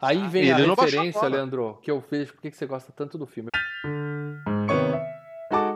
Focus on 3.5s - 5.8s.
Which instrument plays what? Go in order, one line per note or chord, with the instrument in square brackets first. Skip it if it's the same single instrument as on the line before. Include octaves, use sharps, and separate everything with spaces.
[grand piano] F6 G6 A6 B6 D#7 F7
D3
G#2
C3 D#3 B3 C#5 C#6 C#7
E5
G#3 D#4 F#4 A4 A5 D6